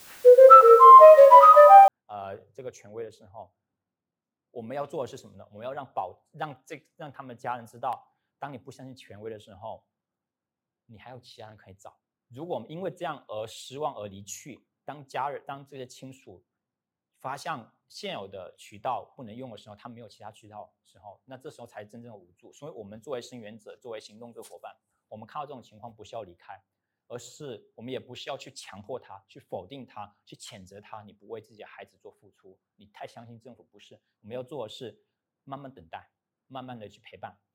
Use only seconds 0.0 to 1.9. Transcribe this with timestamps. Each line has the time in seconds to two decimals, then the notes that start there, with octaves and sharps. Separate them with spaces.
0.25 B4
0.37 C5
0.50 E6
0.62 A#4
0.79 C6
1.00 D#5
1.17 C#5
1.31 B5
1.42 D#6
1.56 D5
1.69 G5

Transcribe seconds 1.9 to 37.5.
呃这个权威的时候。我们要做的是什么呢？我们要让保让这让他们家人知道，当你不相信权威的时候，你还有其他人可以找。如果因为这样而失望而离去，当家人当这些亲属发现现有的渠道不能用的时候，他们没有其他渠道时候，那这时候才真正的无助。所以，我们作为生援者，作为行动者伙伴，我们看到这种情况，不需要离开。而是我们也不需要去强迫他，去否定他，去谴责他。你不为自己的孩子做付出，你太相信政府不是。我们要做的是慢慢等待，慢慢的去陪伴，